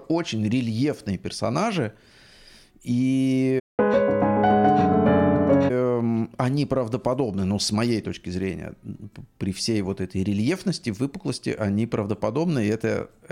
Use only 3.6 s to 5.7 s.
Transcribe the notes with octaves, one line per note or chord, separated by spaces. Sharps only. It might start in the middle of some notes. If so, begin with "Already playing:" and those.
G#3 B4
G#3 C#5
G#2
G#2 G#5
G#3
F#5
G#3
D3 F#5
F#2
A3
F#2 D5
D3
F#2
C#3 C#5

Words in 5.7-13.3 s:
эм, они правдоподобны, но с моей точки зрения, при всей вот этой рельефности, выпуклости, они правдоподобны, и это,